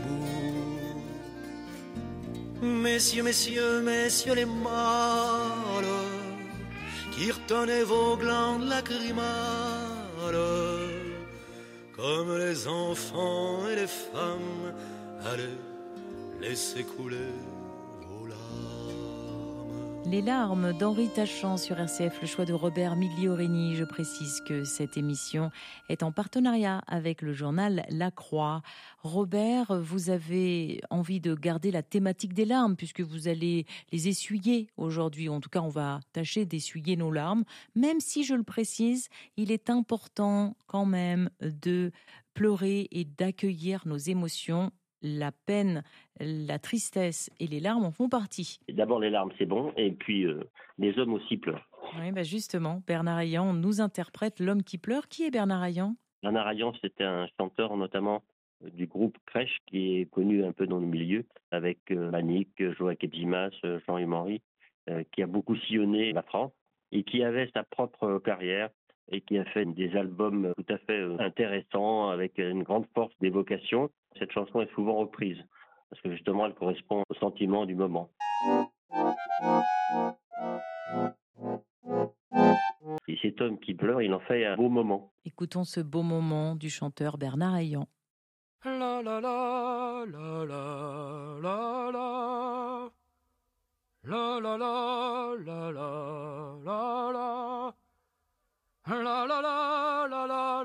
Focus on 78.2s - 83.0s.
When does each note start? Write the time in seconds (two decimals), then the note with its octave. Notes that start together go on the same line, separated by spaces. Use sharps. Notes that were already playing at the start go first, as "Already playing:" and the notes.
Already playing: G#5 A#5
78.43 A#2 G3 B3 D4
78.92 F3 A#3 D#4 G5 A5
79.04 F#5 G#5
79.16 F5 G5
79.29 F5 G5
79.41 F3 A#3 D#4 F#5 G#5
79.91 F3 A#3 D#4
80.33 F5
80.38 F3 A#3 D#4 E5 F#5
80.88 A#2 F3 G#3 B3
81.37 A#2 F3 G#3 B3
81.85 A#2 F3 G#3 B3
82.34 A#2 F3 G#3 B3 G5 A5
82.83 D#3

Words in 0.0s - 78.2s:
bout. Messieurs, messieurs, messieurs les mâles, qui retenez vos glandes lacrymales, comme les enfants et les femmes, allez, laissez couler. Les larmes d'Henri Tachant sur RCF, le choix de Robert Migliorini. Je précise que cette émission est en partenariat avec le journal La Croix. Robert, vous avez envie de garder la thématique des larmes puisque vous allez les essuyer aujourd'hui. En tout cas, on va tâcher d'essuyer nos larmes. Même si, je le précise, il est important quand même de pleurer et d'accueillir nos émotions la peine, la tristesse et les larmes en font partie. D'abord les larmes, c'est bon, et puis euh, les hommes aussi pleurent. Oui, bah justement, Bernard Ayant nous interprète L'homme qui pleure. Qui est Bernard Ayant Bernard Ayant, c'était un chanteur notamment du groupe Crèche qui est connu un peu dans le milieu avec euh, Manic, Joachim Dimas, Jean-Yves Henry, qui a beaucoup sillonné la France et qui avait sa propre carrière et qui a fait des albums tout à fait intéressants avec une grande force d'évocation. Cette chanson est souvent reprise parce que justement elle correspond au sentiment du moment.